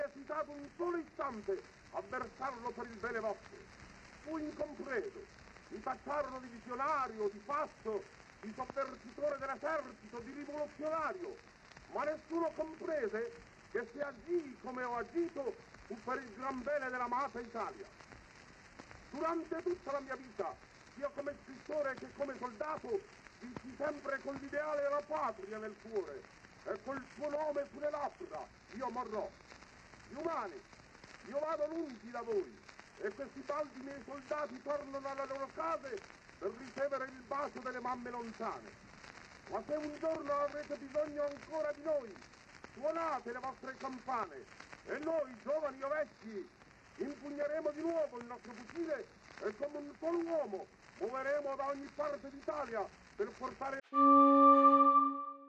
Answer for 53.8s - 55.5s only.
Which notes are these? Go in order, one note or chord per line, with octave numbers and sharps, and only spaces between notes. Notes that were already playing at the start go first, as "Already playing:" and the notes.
C#4 D6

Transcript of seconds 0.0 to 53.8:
esitato un solo istante a versarlo per il bene vostro. Fu incompreso mi tacciarono di visionario, di pazzo, di sovvertitore dell'esercito, di rivoluzionario, ma nessuno comprese che se agì come ho agito fu per il gran bene dell'amata Italia. Durante tutta la mia vita, sia come scrittore che come soldato, vissi sempre con l'ideale della patria nel cuore e col suo nome sulle labbra io morrò. Gli umani, io vado lungi da voi, e questi baldi miei soldati tornano alle loro case per ricevere il bacio delle mamme lontane. Ma se un giorno avrete bisogno ancora di noi, suonate le vostre campane e noi, giovani o vecchi, impugneremo di nuovo il nostro fucile e come un solo uomo muoveremo da ogni parte d'Italia per portare